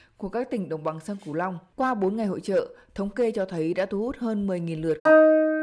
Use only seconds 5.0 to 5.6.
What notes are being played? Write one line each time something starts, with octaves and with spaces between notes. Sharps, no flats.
D#4